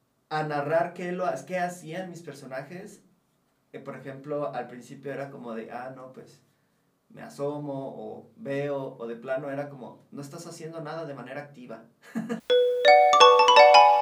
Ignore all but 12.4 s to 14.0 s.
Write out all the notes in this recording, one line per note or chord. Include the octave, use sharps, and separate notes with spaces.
B4
D5 F#5
D6
B4 A5 C#6
A5
B5
D5 F#5 A5
G#5 B5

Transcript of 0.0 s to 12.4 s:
a narrar qué, lo, qué hacían mis personajes? Que, por ejemplo, al principio era como de, ah, no, pues me asomo o veo o de plano era como, no estás haciendo nada de manera activa,